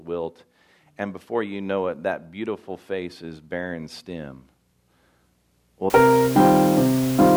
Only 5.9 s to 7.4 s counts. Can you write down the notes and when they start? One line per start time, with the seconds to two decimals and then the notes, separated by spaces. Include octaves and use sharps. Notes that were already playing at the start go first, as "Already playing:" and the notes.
5.94 C3 A#4
6.35 D#3 G3 C4 F4 G5
6.77 C3
7.18 D#3 G3 C4 F4